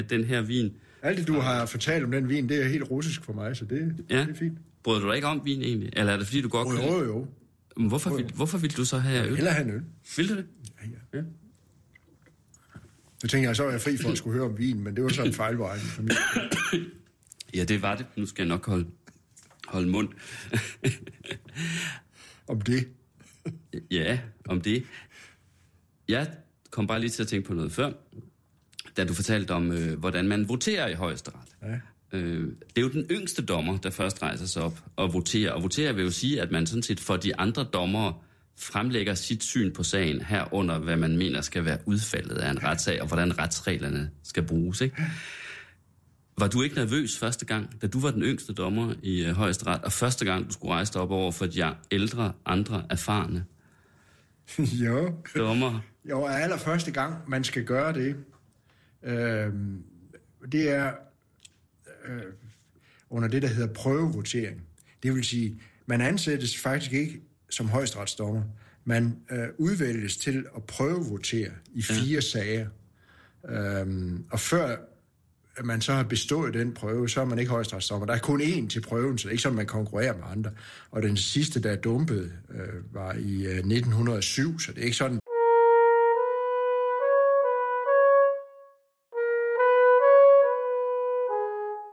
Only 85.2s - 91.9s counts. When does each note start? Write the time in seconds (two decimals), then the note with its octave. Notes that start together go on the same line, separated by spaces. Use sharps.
85.29 A#4
86.15 B4
87.00 C#5
87.43 B4
87.86 C#5
89.15 A#4
89.58 B4
90.00 C#5
90.43 B4
91.29 G#4